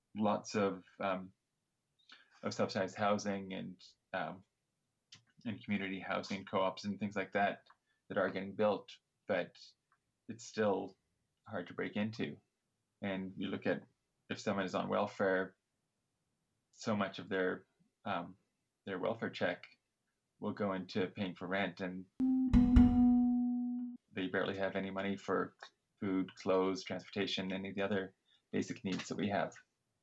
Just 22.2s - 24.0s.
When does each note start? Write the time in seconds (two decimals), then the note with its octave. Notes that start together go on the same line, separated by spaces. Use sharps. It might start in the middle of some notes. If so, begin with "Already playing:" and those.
Already playing: C4
22.53 B3
22.76 B3